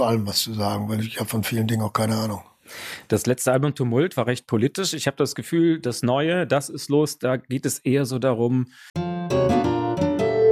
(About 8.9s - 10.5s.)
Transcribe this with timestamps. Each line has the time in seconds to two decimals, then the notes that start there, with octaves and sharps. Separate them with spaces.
8.96 F3
9.30 D#2 C3 G#3 F#4 C#5
9.49 A#3 B3 D4 F4 F#4
9.64 A#2 D4 F4 A#5
9.97 F#3 D4
10.19 D2 A#2 G4 A4 E5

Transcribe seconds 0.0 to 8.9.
allem was zu sagen, weil ich habe von vielen Dingen auch keine Ahnung. Das letzte Album Tumult war recht politisch. Ich habe das Gefühl, das Neue, das ist los, da geht es eher so darum,